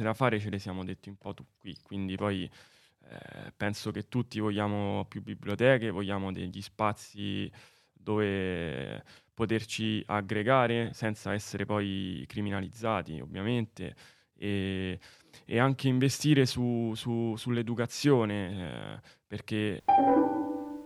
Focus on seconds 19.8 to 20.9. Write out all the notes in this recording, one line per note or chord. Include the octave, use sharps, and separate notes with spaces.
G5
C#4
B4
D4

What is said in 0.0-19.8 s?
da fare ce le siamo detti un po' tu qui, quindi poi eh, penso che tutti vogliamo più biblioteche, vogliamo degli spazi dove poterci aggregare senza essere poi criminalizzati, ovviamente, e, e anche investire su, su, sull'educazione, eh, perché